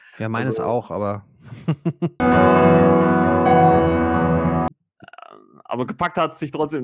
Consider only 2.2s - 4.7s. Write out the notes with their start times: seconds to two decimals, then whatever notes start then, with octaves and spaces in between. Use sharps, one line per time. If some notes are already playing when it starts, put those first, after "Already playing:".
Already playing: F#2 E3 B3
2.32 F#2
2.55 E3
2.78 F#2
3.01 B3
3.23 F#2
3.46 E3 F#5
3.68 E2
3.91 B3
4.14 E2
4.37 E3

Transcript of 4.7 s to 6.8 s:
aber gepackt hat es sich trotzdem.